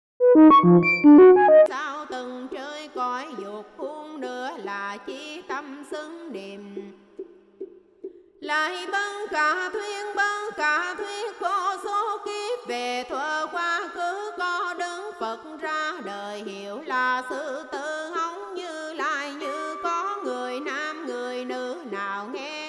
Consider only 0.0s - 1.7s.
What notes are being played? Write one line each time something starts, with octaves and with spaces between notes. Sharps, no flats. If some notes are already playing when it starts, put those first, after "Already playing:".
B4
D#4
C#6
F3
D7
D4
F#4
G#5
D#5